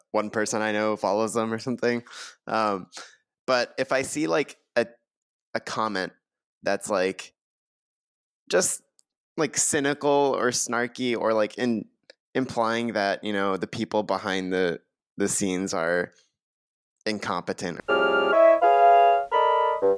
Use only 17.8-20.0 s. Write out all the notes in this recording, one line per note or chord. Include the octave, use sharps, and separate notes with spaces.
F2 A2 G3 G#4 D6 F6
E4 C#5 D#5 E5
G#4 B4 C#5 F5
A4 A#4 D5 D#5 B5
G2